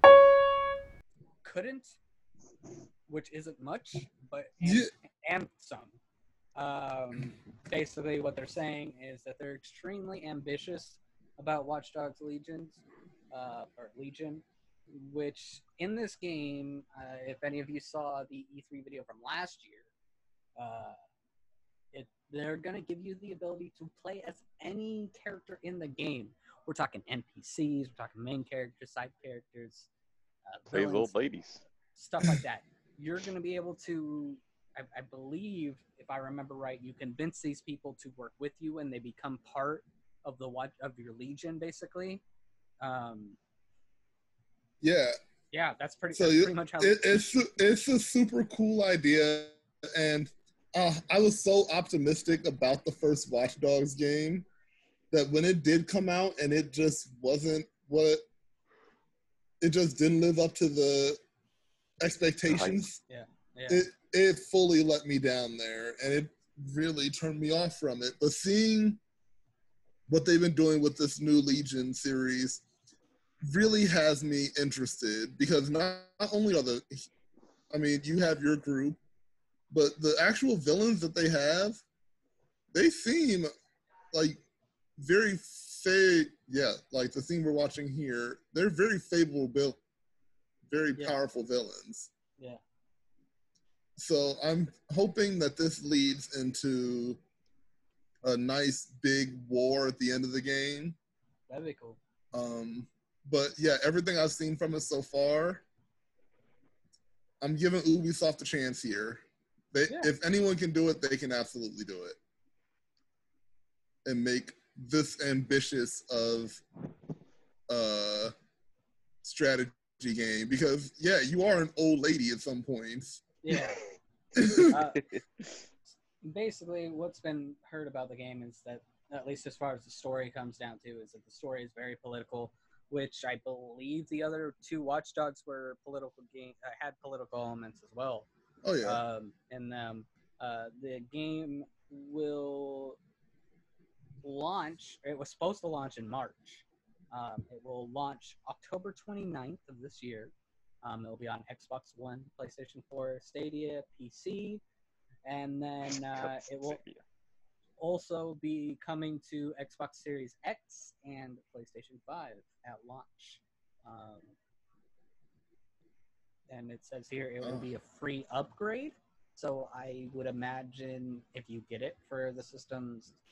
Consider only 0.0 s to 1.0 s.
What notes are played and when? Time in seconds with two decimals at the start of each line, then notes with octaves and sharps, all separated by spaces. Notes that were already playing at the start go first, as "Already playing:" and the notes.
0.04 C#5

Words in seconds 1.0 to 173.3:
couldn't, which isn't much, but and, Yeah. and some. Um, basically, what they're saying is that they're extremely ambitious about Watch Dogs Legions, uh, or Legion, which in this game, uh, if any of you saw the E3 video from last year, uh, it they're gonna give you the ability to play as any character in the game. We're talking NPCs, we're talking main characters, side characters, uh, Play little villains, ladies. stuff like that. You're gonna be able to. I, I believe, if I remember right, you convince these people to work with you, and they become part of the watch of your legion, basically. Um, Yeah, yeah, that's pretty, So that's pretty much how. it, it's it's a super cool idea, and uh, I was so optimistic about the first Watch Dogs game that when it did come out and it just wasn't what it just didn't live up to the expectations. yeah. It it fully let me down there, and it really turned me off from it. But seeing what they've been doing with this new Legion series really has me interested because not, not only are the I mean, you have your group, but the actual villains that they have, they seem like very fa yeah, like the thing we're watching here, they're very favorable built, very Yeah. powerful villains. So I'm hoping that this leads into a nice big war at the end of the game. That'd be cool. Um, but yeah, everything I've seen from it so far, I'm giving Ubisoft a chance here. They, Yeah. If anyone can do it, they can absolutely do it, and make this ambitious of a strategy game. Because yeah, you are an old lady at some points. Yeah. Uh, basically, what's been heard about the game is that, at least as far as the story comes down to, is that the story is very political, which I believe the other two Watchdogs were political game uh, had political elements as well. Oh yeah. Um, and um, uh, the game will launch. It was supposed to launch in March. Um, it will launch October 29th of this year. Um, it'll be on Xbox One, PlayStation 4, Stadia, PC, and then uh, it will also be coming to Xbox Series X and PlayStation 5 at launch. Um, and it says here it will be a free upgrade. So I would imagine if you get it for the systems